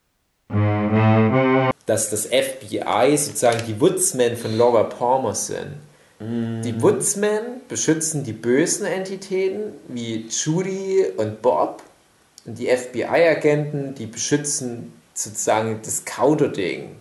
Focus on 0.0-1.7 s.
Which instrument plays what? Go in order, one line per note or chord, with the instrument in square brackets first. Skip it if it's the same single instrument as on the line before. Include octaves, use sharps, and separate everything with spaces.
[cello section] G#2
A2
C3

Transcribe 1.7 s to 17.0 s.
dass das FBI sozusagen die Woodsmen von Laura Palmer sind. Die Woodsmen beschützen die bösen Entitäten wie Judy und Bob und die FBI-Agenten, die beschützen sozusagen das Counter-Ding,